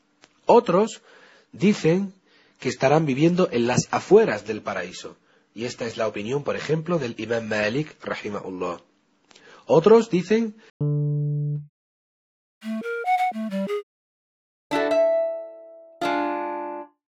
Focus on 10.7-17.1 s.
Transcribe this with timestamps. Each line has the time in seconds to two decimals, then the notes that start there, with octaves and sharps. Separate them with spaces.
10.81 D3
12.63 A3
12.83 A#4
13.05 F#5
13.18 F#5
13.33 A3
13.50 G3
13.68 G#4
14.71 D4 E4 F#4 A4
14.91 E5
16.01 G#3 D4 F4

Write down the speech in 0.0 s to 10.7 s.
Otros dicen que estarán viviendo en las afueras del paraíso. Y esta es la opinión, por ejemplo, del Imam Malik, rahimahullah. Otros dicen